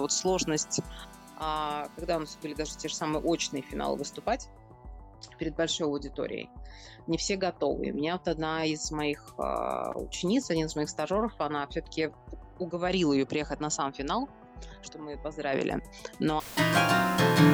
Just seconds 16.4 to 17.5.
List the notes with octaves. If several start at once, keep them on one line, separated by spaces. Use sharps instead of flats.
A#2 E3 D#4 A#5 B5
C5 C#5 F5 G5 G#5
F#3 C4 F4
B2 E3 A4 C5
E2 D3 E3 F#3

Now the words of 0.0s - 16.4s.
вот сложность, а, когда у нас были даже те же самые очные финалы выступать, перед большой аудиторией. Не все готовы. У меня вот одна из моих э, учениц, один из моих стажеров, она все-таки уговорила ее приехать на сам финал, что мы ее поздравили, но